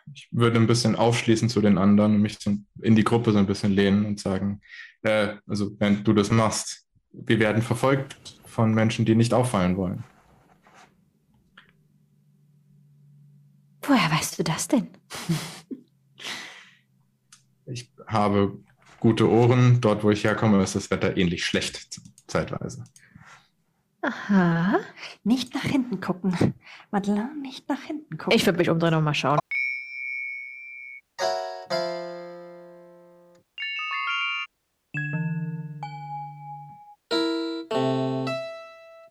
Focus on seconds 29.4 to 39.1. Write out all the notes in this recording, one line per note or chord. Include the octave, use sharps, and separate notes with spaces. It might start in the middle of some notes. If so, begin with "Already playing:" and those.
C#7 D7
E4 F#4 A#4 C#5 A#5
F3 E4 F5
A6 C#7 F7
D#6 E7
C#6 A6 C7
F6 D7 F7
D7
D3 G#6 E7
E3
G#5
E4 A#4
C3 A3
E5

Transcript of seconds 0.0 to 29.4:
Ich würde ein bisschen aufschließen zu den anderen und mich in die Gruppe so ein bisschen lehnen und sagen, äh, also wenn du das machst, wir werden verfolgt von Menschen, die nicht auffallen wollen. Woher weißt du das denn? Ich habe gute Ohren. Dort, wo ich herkomme, ist das Wetter ähnlich schlecht zeitweise. Aha. Nicht nach hinten gucken. Madeleine, nicht nach hinten gucken. Ich würde mich umdrehen und mal schauen.